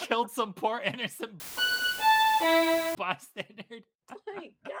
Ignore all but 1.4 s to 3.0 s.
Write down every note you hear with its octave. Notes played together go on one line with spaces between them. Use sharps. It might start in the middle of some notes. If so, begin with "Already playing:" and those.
F#6
A5
E4